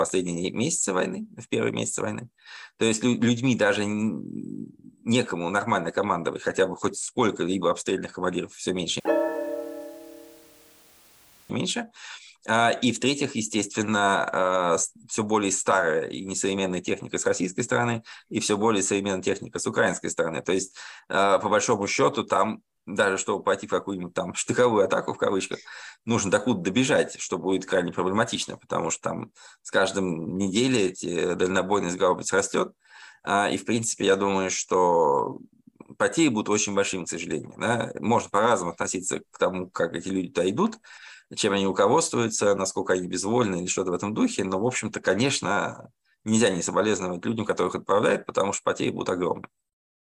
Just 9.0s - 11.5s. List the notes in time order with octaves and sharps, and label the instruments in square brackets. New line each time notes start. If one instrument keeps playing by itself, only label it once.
[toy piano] D4 E4 A#4 D5 D#5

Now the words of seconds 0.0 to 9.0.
последние месяцы войны, в первые месяцы войны. То есть людьми даже некому нормально командовать, хотя бы хоть сколько-либо обстрельных командиров все меньше